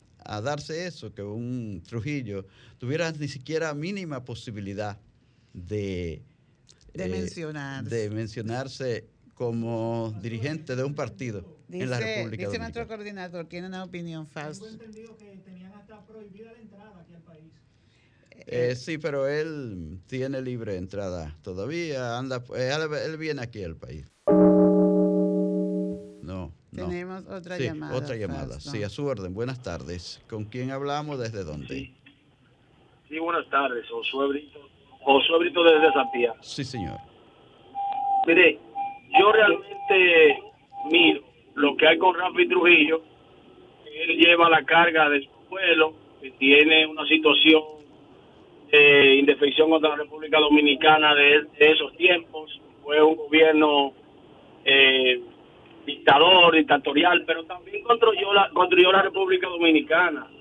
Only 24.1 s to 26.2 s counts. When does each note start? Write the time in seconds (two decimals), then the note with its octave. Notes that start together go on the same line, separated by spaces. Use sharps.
24.28 F#3 D#4 G#4 D5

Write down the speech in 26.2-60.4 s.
No, Tenemos otra llamada. Otra llamada. Sí, a su orden. Buenas tardes. ¿Con quién hablamos? ¿Desde dónde? Sí, buenas tardes. Josué Brito. Josué Brito desde Pía. Sí, señor. Mire, yo realmente miro lo que hay con Rafi Trujillo. Él lleva la carga de su pueblo, que tiene una situación de indefensión contra la República Dominicana de, esos tiempos. Fue un gobierno eh, dictador, dictatorial, pero también construyó la, construyó la República Dominicana.